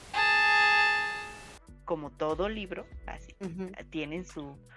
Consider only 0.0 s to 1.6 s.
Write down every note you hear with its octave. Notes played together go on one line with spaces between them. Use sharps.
G#4 A5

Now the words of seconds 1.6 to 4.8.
como todo libro, así, tienen su,